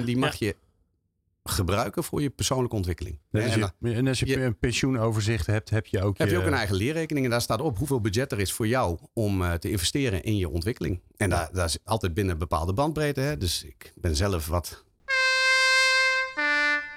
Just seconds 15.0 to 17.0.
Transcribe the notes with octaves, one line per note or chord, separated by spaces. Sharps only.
C5
D4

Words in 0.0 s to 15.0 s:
En die mag ja. je gebruiken voor je persoonlijke ontwikkeling. En En als je, en als je je- een pensioenoverzicht hebt, heb je ook heb je je- ook een eigen leerrekening. En daar staat op hoeveel budget er is voor jou om eh, te investeren in je ontwikkeling. En daar, daar is altijd binnen een bepaalde bandbreedte. Hè. Dus ik ben zelf wat.